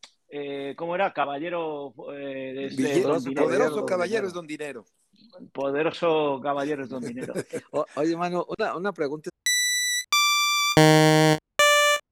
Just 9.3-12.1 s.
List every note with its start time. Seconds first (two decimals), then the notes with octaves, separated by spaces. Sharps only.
9.46 B6
10.12 D6
10.77 D#3
11.59 D5